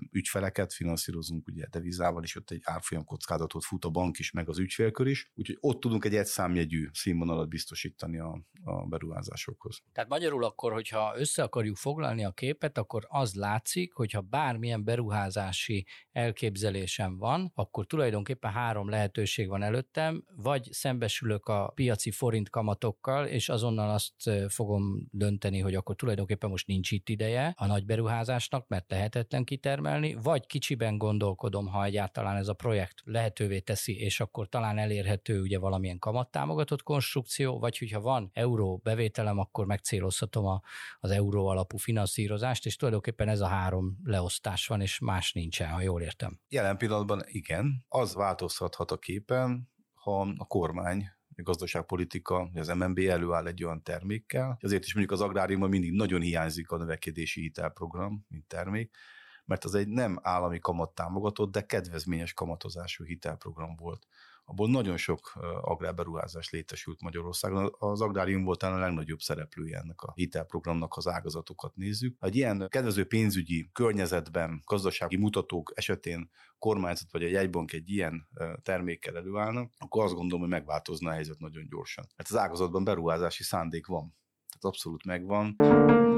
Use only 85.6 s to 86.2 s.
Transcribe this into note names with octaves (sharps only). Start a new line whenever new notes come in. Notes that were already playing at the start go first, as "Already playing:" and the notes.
Already playing: D3 A3
A#3
A#3